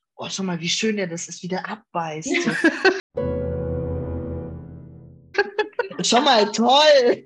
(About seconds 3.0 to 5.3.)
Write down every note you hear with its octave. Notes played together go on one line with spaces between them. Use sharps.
F1 E2 F#4 B4 C#5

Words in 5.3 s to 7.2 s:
Schau mal, toll.